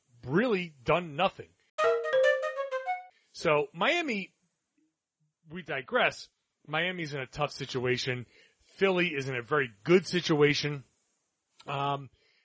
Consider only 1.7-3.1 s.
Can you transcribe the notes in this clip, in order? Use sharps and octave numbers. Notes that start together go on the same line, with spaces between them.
D#5
A#4 E5
D#5
C5
D5
D#5
C#5
C5
F#5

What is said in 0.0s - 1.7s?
really done nothing.